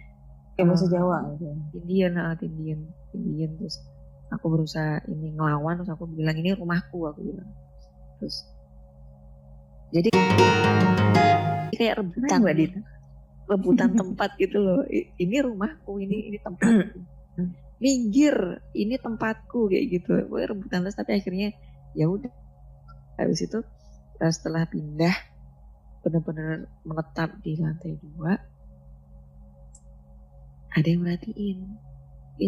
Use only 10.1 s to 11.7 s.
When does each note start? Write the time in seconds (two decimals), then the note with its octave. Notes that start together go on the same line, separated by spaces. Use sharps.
10.13 F#3 F#4 A#4
10.30 G#2
10.38 F#4 A#4
10.47 D#3
10.64 G#2
10.80 F#3
10.97 G#2
11.14 D#3 F4 G#4